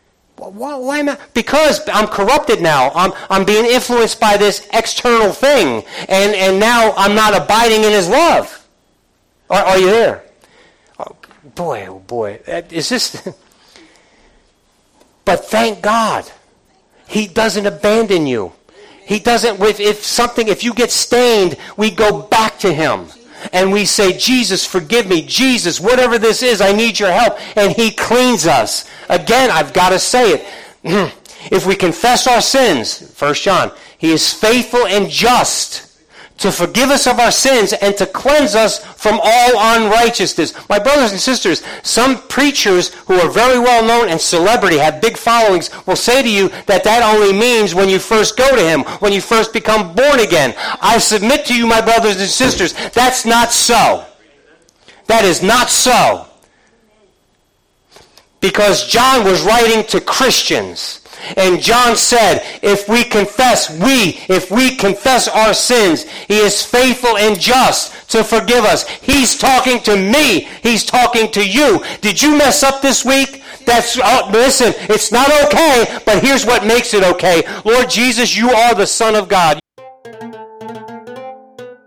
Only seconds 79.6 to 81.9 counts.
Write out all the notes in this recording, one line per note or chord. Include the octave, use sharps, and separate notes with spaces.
C4
A#3
A3
A#3
A3
A3
A#3
A3
A#3
B3
C4
B3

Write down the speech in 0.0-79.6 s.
Why, why am I? Because I'm corrupted now. I'm, I'm being influenced by this external thing. And, and now I'm not abiding in his love. Are, are you there? Oh, boy, oh boy. Is this. but thank God. He doesn't abandon you. He doesn't, if, if something, if you get stained, we go back to him and we say, Jesus, forgive me. Jesus, whatever this is, I need your help. And he cleans us. Again, I've got to say it. If we confess our sins, 1 John, he is faithful and just to forgive us of our sins and to cleanse us from all unrighteousness. My brothers and sisters, some preachers who are very well known and celebrity, have big followings, will say to you that that only means when you first go to him, when you first become born again. I submit to you, my brothers and sisters, that's not so. That is not so. Because John was writing to Christians. And John said, if we confess, we, if we confess our sins, he is faithful and just to forgive us. He's talking to me. He's talking to you. Did you mess up this week? That's, oh, listen, it's not okay, but here's what makes it okay. Lord Jesus, you are the Son of God.